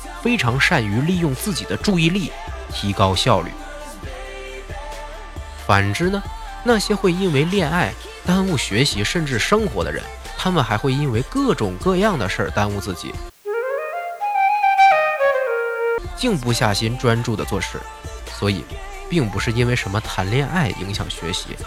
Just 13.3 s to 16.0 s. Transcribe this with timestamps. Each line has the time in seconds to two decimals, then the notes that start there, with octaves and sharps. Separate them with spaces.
13.45 G#4
13.53 A#4
13.62 C5
13.70 C#5
13.78 D#5
13.93 F5
14.21 G#5
14.35 G5
14.49 G#5
14.63 G5
14.77 G5
14.91 D#5
15.19 C#5
15.33 C5
15.47 A#4